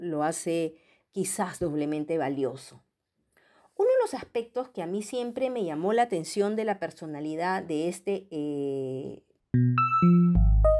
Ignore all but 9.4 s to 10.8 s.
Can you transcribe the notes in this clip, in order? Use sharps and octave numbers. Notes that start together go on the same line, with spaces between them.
B2
E6
F3
G#1
D#5